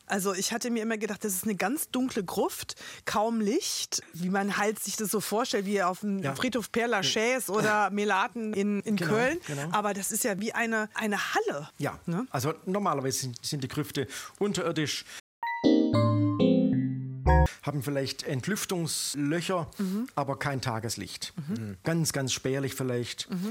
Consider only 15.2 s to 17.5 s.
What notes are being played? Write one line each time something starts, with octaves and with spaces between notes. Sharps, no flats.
A#5 B6
A#3 C4 C#4 D#4 G4
A2 D4 D5 C6
F3 G#3 B3 C4
C3
C#2 D#3 F#4 C5 A#5 G#6